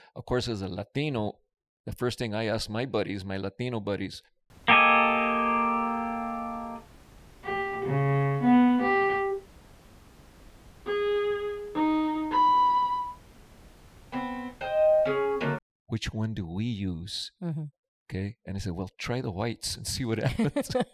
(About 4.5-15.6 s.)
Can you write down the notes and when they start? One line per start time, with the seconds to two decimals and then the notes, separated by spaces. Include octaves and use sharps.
4.68 A#3 G4 A4 D#5 G#5
7.45 G4
7.85 C#3
8.43 B3
8.82 G4
10.86 G#4
11.75 D#4
12.31 B5
14.12 B3 C4
14.61 C5 D#5 G5
15.05 C#4 G#4
15.41 D3 F#3 A3 A#3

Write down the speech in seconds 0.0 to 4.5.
of course, as a Latino, the first thing I ask my buddies, my Latino buddies,